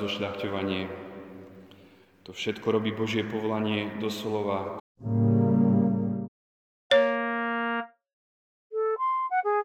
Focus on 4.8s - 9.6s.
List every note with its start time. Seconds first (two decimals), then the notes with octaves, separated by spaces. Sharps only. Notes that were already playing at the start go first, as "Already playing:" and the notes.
5.01 A2 C#3 G3 A#3
6.91 A#3 A#4 C#5
8.72 A4
8.98 C6
9.30 F#5
9.44 G#4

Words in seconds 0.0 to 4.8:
zošľachťovanie. To všetko robí Božie povolanie doslova